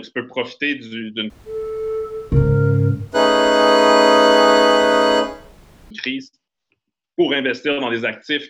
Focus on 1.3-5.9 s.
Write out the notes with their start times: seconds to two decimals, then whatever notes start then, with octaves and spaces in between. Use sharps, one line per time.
1.47 A4
2.32 G#2 C#3 A#4
3.14 A3 C#4 D#4 G#4 B4 F#6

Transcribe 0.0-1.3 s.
tu peux profiter d'une